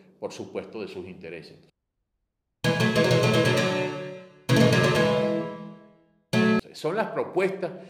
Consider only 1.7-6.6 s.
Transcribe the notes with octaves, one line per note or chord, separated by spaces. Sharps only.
E3 G#3
F#3 A3
E3 G#3
F#3
E3 G#3
F#3 A3
E3 G#3
D3 F#3
D3 F#3
C#3 E3
A3
E3 G#3
D3 F#3
D3 F#3
E3 G#3
F#3 A3